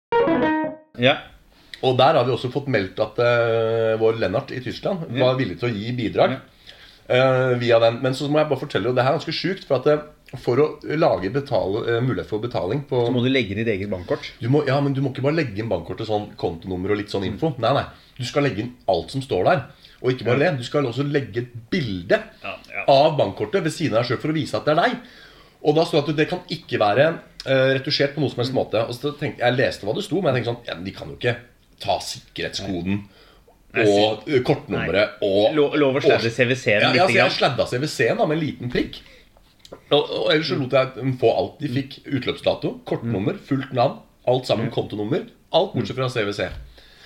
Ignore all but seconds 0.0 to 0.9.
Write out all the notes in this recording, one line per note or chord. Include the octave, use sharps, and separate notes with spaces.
A#4
C#5
E4
B3
D#4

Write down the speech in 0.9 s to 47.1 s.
Ja. Og der har vi også fått meldt at uh, vår Lennart i Tyskland var villig til å gi bidrag. Uh, via den. Men så må jeg bare fortelle, og det her er ganske sjukt, for at eh, for å lage betale, uh, mulighet for betaling på Så må du legge inn ditt eget bankkort. du må, ja, men du må ikke bare legge inn bankkortet sånn kontonummer og litt sånn info. Nei, nei. Du skal legge inn alt som står der. Og ikke bare det, du skal også legge et bilde Ja, ja. av bankkortet ved siden av deg sjøl for å vise at det er deg. Og da står det at det kan ikke være uh, retusjert på noen som helst måte. Og så tenkte, Jeg leste hva det sto, men jeg tenkte sånn ja, De kan jo ikke ta sikkerhetskoden Nei, og eh, kortnummeret og Lov å sladde CWC-en ja, litt ja, så jeg sladda CWC-en da med en liten prikk. Og, og ellers så lot jeg dem få alt. De fikk utløpsdato, kortnummer, fullt navn, alt sammen, kontonummer. Alt bortsett fra CWC.